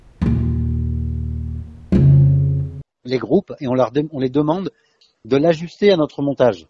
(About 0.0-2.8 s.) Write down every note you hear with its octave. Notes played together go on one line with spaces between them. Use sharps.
D#2 A#2
F2 C#3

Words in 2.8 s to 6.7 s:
les groupes et on, leur on les demande de l'ajuster à notre montage.